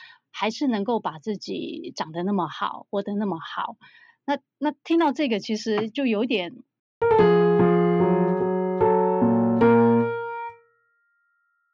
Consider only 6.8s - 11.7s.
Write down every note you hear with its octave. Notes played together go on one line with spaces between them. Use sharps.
A#4
A4
F3 G#4
F3
F#3
F#3
F#3 A4
A#2
A#2 A#4